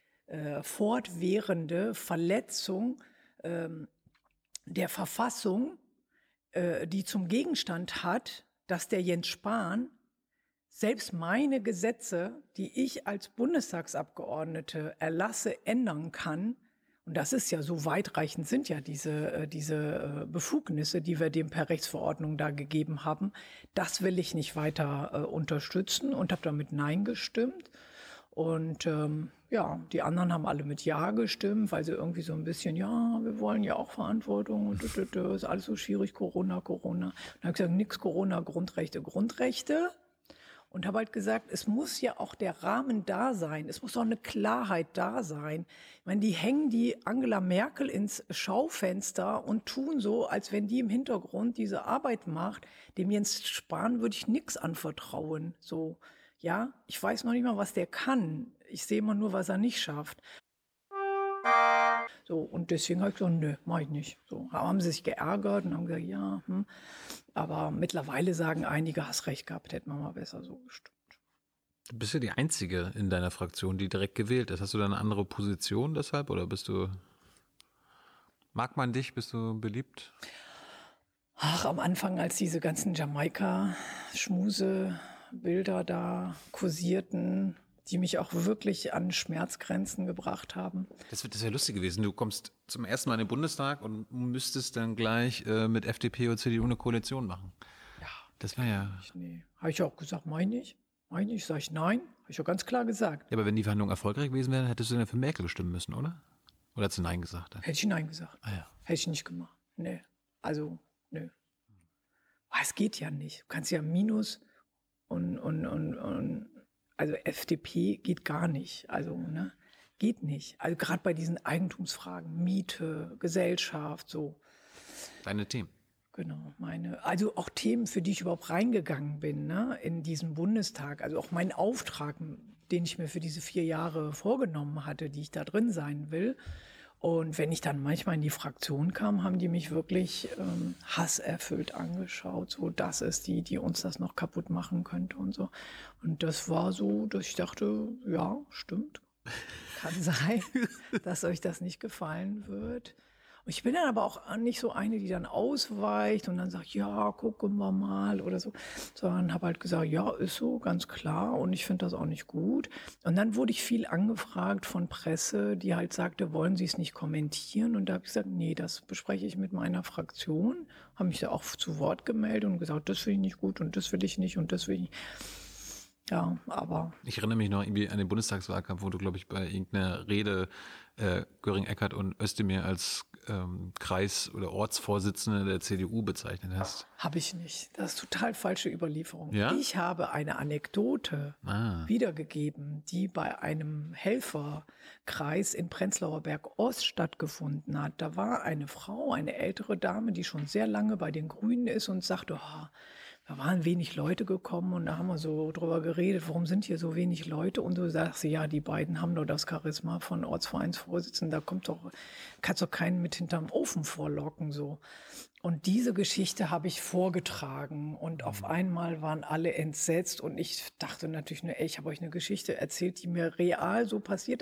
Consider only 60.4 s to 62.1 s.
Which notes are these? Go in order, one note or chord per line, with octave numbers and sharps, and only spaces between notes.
G4
A#3 D#5 G5 C6 D6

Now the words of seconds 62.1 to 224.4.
So und deswegen habe ich gesagt, nö, mach ich nicht. So haben sie sich geärgert und haben gesagt, ja, hm. aber mittlerweile sagen einige, hast recht gehabt, hätten wir mal besser so gestimmt. Du bist ja die Einzige in deiner Fraktion, die direkt gewählt ist. Hast du da eine andere Position deshalb oder bist du, mag man dich, bist du beliebt? Ach, am Anfang, als diese ganzen Jamaika-Schmuse-Bilder da kursierten, die mich auch wirklich an Schmerzgrenzen gebracht haben. Das, wird- das wäre lustig gewesen. Du kommst zum ersten Mal in den Bundestag und müsstest dann gleich äh, mit FDP und CDU eine Koalition machen. Ja, Das war ja. nee. Habe ich auch gesagt, meine ich? Meine ich? Sag ich nein? Habe ich auch ganz klar gesagt. Ja, aber wenn die Verhandlungen erfolgreich gewesen wären, hättest du dann für Merkel stimmen müssen, oder? Oder hast du Nein gesagt? Hätte ich nein gesagt. Ah ja. Hätte ich nicht gemacht. Nee. Also, nö. Ah, Es geht ja nicht. Du kannst ja Minus und, und, und, und also FDP geht gar nicht. Also, ne? Geht nicht. Also gerade bei diesen Eigentumsfragen, Miete, Gesellschaft, so. Deine Themen. Genau, meine, also auch Themen, für die ich überhaupt reingegangen bin, ne, in diesen Bundestag. Also auch mein Auftrag, den ich mir für diese vier Jahre vorgenommen hatte, die ich da drin sein will. Und wenn ich dann manchmal in die Fraktion kam, haben die mich wirklich ähm, hasserfüllt angeschaut. So, das ist die, die uns das noch kaputt machen könnte und so. Und das war so, dass ich dachte, ja, stimmt. Kann sein, dass euch das nicht gefallen wird. Und ich bin dann aber auch nicht so eine, die dann ausweicht und dann sagt, ja, gucken wir mal oder so, sondern habe halt gesagt, ja, ist so, ganz klar und ich finde das auch nicht gut. Und dann wurde ich viel angefragt von Presse, die halt sagte, wollen Sie es nicht kommentieren? Und da habe ich gesagt, nee, das bespreche ich mit meiner Fraktion, habe mich da auch zu Wort gemeldet und gesagt, das finde ich nicht gut und das will ich nicht und das will ich nicht. Ja, aber Ich erinnere mich noch irgendwie an den Bundestagswahlkampf, wo du, glaube ich, bei irgendeiner Rede äh, Göring Eckert und Özdemir als ähm, Kreis- oder Ortsvorsitzende der CDU bezeichnet hast. Habe ich nicht. Das ist total falsche Überlieferung. Ja? Ich habe eine Anekdote Ah. wiedergegeben, die bei einem Helferkreis in Prenzlauer Berg Ost stattgefunden hat. Da war eine Frau, eine ältere Dame, die schon sehr lange bei den Grünen ist und sagte, oh, da waren wenig Leute gekommen und da haben wir so drüber geredet, warum sind hier so wenig Leute? Und so sagt sie, ja, die beiden haben doch das Charisma von Ortsvereinsvorsitzenden, da kommt doch, kannst doch keinen mit hinterm Ofen vorlocken, so. Und diese Geschichte habe ich vorgetragen und auf einmal waren alle entsetzt und ich dachte natürlich nur, ey, ich habe euch eine Geschichte erzählt, die mir real so passiert.